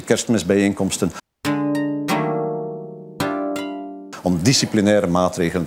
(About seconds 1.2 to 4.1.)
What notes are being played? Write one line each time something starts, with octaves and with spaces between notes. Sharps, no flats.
D3 G#3
A#5
D#3 F#3 G3 A3 A#3 E4
G3 D4 E4 F4 G4
F5 B5